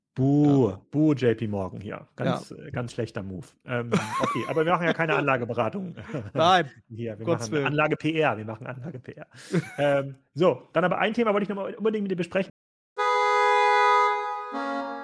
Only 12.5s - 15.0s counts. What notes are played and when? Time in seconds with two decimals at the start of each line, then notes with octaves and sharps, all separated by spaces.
12.98 G#4 B4
14.53 A#3 C#4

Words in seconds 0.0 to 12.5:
Buh, ja. buh, JP Morgan hier. Ganz, ja. äh, ganz schlechter Move. Ähm, okay, aber wir machen ja keine Anlageberatung. Nein. hier, wir Gottes machen Anlage PR. Wir machen Anlage PR. ähm, so, dann aber ein Thema wollte ich nochmal unbedingt mit dir besprechen.